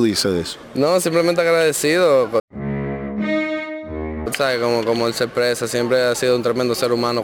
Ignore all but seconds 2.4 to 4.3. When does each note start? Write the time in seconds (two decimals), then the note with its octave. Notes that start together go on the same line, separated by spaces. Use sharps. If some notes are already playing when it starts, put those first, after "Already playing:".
2.53 C#2
3.19 D#4
3.86 D#2